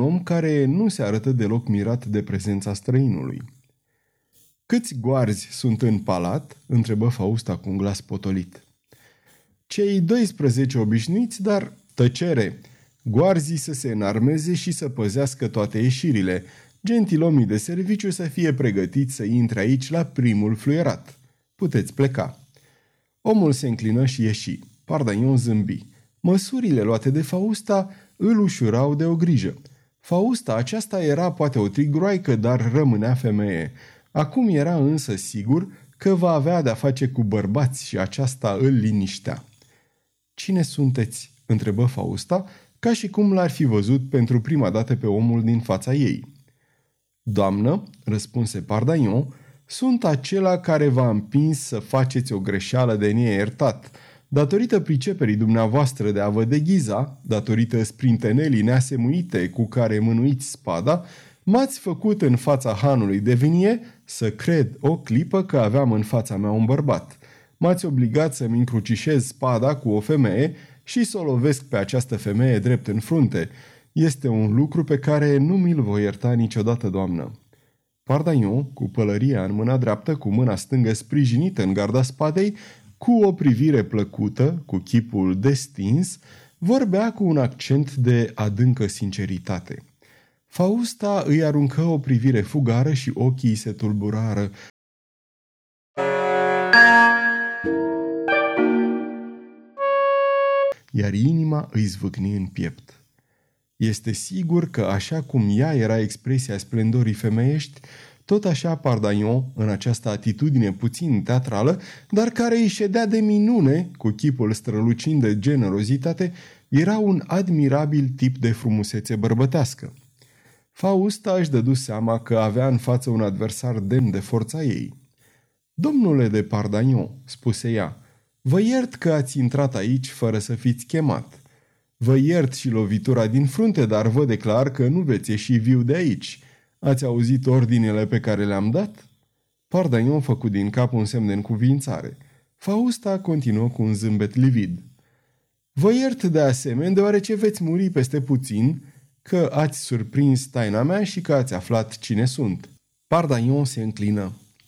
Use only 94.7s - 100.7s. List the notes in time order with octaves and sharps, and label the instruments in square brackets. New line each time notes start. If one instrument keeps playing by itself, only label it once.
[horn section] C#3 F#3 D5
[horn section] A#3 [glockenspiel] G#6
[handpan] C#4 E4 A#4
[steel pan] D5 G5
[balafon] A#3 D#4 F#4
[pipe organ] C#5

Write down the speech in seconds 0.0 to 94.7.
om care nu se arătă deloc mirat de prezența străinului. Câți goarzi sunt în palat?" întrebă Fausta cu un glas potolit. Cei 12 obișnuiți, dar Tăcere! Goarzii să se înarmeze și să păzească toate ieșirile. Gentilomii de serviciu să fie pregătiți să intre aici la primul fluierat. Puteți pleca. Omul se înclină și ieși. Pardaion zâmbi. Măsurile luate de Fausta îl ușurau de o grijă. Fausta aceasta era poate o trigroaică, dar rămânea femeie. Acum era însă sigur că va avea de-a face cu bărbați și aceasta îl liniștea. Cine sunteți?" întrebă Fausta, ca și cum l-ar fi văzut pentru prima dată pe omul din fața ei. Doamnă, răspunse Pardaion, sunt acela care v-a împins să faceți o greșeală de neiertat. Datorită priceperii dumneavoastră de a vă deghiza, datorită sprintenelii neasemuite cu care mânuiți spada, m-ați făcut în fața hanului de vinie să cred o clipă că aveam în fața mea un bărbat. M-ați obligat să-mi încrucișez spada cu o femeie și să o lovesc pe această femeie drept în frunte. Este un lucru pe care nu mi-l voi ierta niciodată, doamnă. Pardaion, cu pălăria în mâna dreaptă, cu mâna stângă sprijinită în garda spadei, cu o privire plăcută, cu chipul destins, vorbea cu un accent de adâncă sinceritate. Fausta îi aruncă o privire fugară și ochii se tulburară,